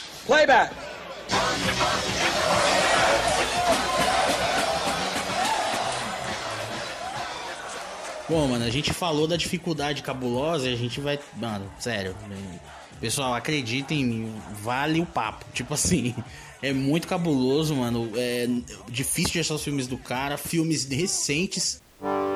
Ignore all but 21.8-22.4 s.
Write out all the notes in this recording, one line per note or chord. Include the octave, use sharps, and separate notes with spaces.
G2 D3 G3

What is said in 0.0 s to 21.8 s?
Playback! Bom, mano, a gente falou da dificuldade cabulosa e a gente vai. Mano, sério. Pessoal, acreditem em mim, vale o papo. Tipo assim, é muito cabuloso, mano. É difícil de achar os filmes do cara, filmes recentes